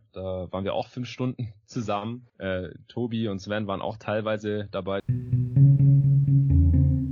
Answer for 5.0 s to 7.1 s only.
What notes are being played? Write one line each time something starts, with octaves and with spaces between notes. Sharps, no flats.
B2
B2
C#3
C#3
C#3
C#3
E2 C#4
C#3 C4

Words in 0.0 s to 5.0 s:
Da waren wir auch fünf Stunden zusammen. Äh, Tobi und Sven waren auch teilweise dabei.